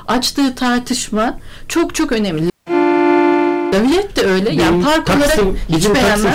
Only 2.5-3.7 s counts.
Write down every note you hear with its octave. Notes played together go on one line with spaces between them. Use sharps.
D4 F4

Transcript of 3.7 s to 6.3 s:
Laviyet de öyle. Yani Benim park olarak Taksim, hiç bizim Taksim beğenmem.